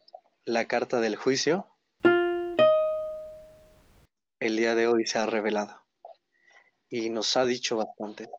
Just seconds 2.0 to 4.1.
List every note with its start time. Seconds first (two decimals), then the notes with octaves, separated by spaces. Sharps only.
2.05 F4
2.59 D#5